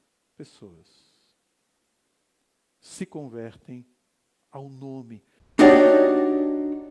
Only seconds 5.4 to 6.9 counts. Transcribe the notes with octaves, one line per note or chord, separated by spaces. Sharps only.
D4 D#4 F#4 G4 C#5 D5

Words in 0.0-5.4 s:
pessoas se convertem ao nome